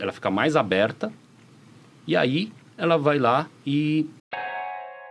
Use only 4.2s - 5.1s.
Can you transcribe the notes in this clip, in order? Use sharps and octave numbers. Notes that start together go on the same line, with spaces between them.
C5 C#5 E5 F#5 G#5 A#5